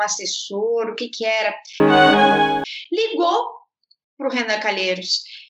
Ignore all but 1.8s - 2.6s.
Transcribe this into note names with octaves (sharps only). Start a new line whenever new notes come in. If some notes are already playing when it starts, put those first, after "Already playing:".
Already playing: D#3 G#3 C#4
F#5
G#5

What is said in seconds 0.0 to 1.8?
assessor, o que que era,